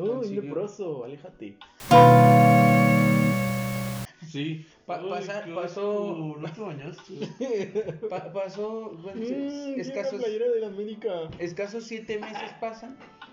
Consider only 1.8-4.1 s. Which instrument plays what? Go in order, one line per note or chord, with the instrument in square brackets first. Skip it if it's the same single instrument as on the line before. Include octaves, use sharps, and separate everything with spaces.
[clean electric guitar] D#2 [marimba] B2 B4 B5 [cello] G3 C#5 [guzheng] F4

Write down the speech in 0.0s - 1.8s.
Uy, consiguió- leproso, aléjate.